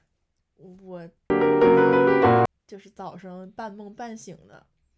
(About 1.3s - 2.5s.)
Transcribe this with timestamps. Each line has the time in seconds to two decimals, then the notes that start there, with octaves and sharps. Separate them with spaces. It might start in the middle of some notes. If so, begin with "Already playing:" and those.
Already playing: D3 F#3 A#3 G4
1.41 A#4
1.61 C#3 F#3 A#3 A#4
1.77 B4
1.92 B4
2.07 G4
2.22 A#2 A#3 F#4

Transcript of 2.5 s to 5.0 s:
就是早上半梦半醒的